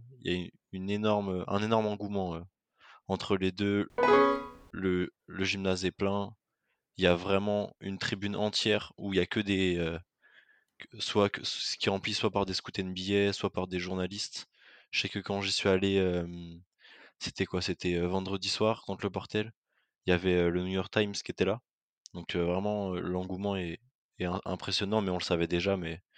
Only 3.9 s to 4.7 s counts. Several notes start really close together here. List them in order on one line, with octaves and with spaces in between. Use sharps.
B3 B4 G#4 C#4